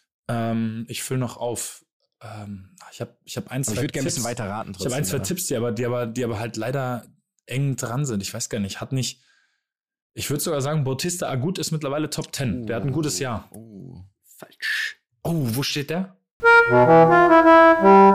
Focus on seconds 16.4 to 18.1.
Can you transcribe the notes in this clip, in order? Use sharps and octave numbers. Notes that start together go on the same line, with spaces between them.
A#4
B2
E3
F4
E4
E4
G3